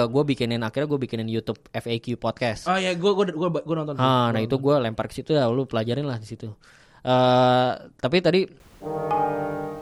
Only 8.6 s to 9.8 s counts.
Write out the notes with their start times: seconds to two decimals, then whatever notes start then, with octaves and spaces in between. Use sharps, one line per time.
8.82 G2 D3 D#3
9.11 G#5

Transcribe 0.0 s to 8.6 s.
gue bikinin akhirnya gue bikinin YouTube FAQ podcast Oh gua gua gua, gua nonton. Ah, nah itu gue lempar ke situ ya, lu pelajarin lah di situ. eh tapi tadi